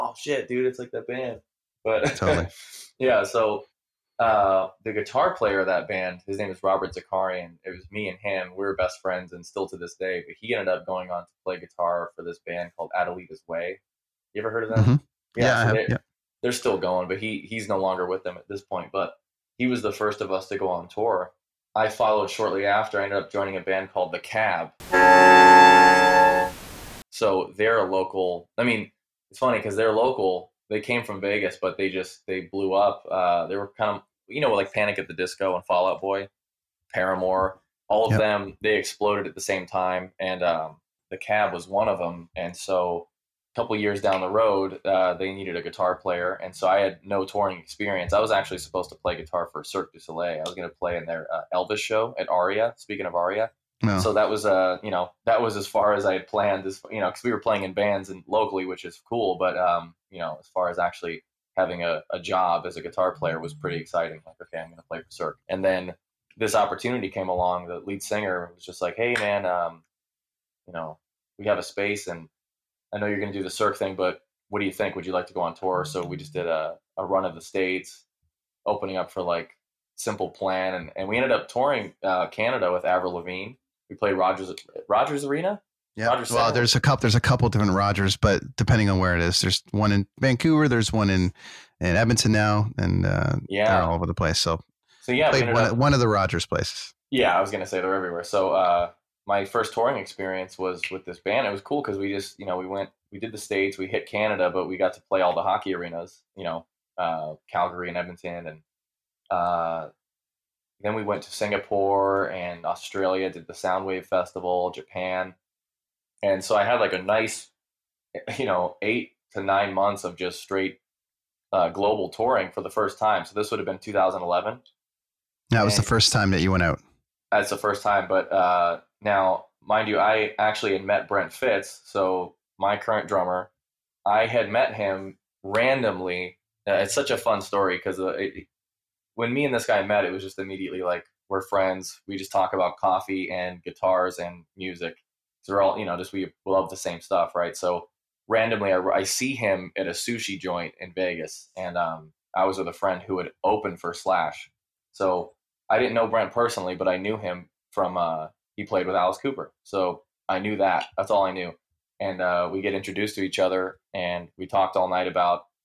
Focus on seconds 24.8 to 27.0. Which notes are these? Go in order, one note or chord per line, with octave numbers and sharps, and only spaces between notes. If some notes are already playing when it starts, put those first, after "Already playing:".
F#2 D3 F#3 C#4 A5